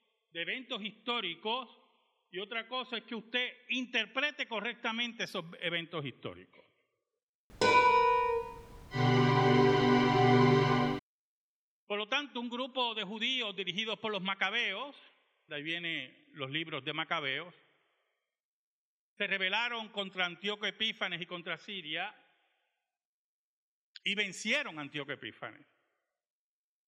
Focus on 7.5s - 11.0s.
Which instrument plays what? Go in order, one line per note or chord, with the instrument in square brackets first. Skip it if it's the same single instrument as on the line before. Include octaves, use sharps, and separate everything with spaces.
[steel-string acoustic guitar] A#4 [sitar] B4
[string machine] B2 D3 G4 F#5 B5 C6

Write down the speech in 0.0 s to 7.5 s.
de eventos históricos y otra cosa es que usted interprete correctamente esos eventos históricos.